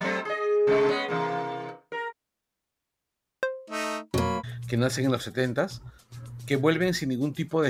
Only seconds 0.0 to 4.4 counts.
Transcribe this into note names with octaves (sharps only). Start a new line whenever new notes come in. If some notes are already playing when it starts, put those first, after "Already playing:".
F#3 A3 C4
G#4 D#5
C3 G#3 A3
G#3 B3 C#4
C3 E3 A#3
A#4
C5
A3 D#4
F2 B2 F#3 A#3 B5